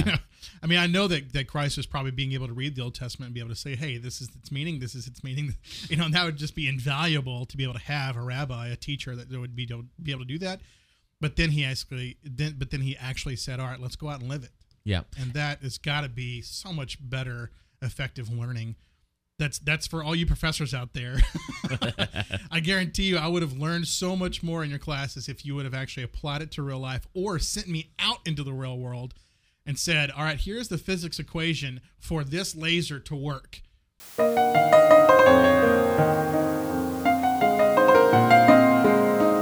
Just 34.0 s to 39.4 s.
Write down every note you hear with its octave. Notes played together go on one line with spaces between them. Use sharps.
A#3 D#5
F#5
D#3 F5
D#5
D#4 D#5
C5
C5
F2 C#5
C#5
A#3
D#3
D#4
F2
C4 F5
F#5
G#3 F5
D#5
D#4 C5
C5
A#4
A#2 F#5
F5
C4 D#5
G#3
D#4